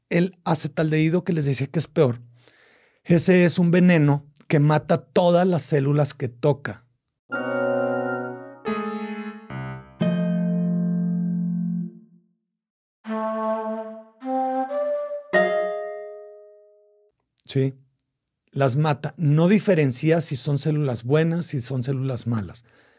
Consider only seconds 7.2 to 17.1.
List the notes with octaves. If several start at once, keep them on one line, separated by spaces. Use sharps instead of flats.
B2 C4 C#4 D#4 F#4 F6
G#3 A3 G#4 A4
C2
F3 A3 D#5
A3
C4
D5
G#4 D#5 F5